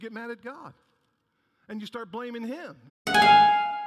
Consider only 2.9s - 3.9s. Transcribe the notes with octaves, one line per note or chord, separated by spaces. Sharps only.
F#5
G#5
F5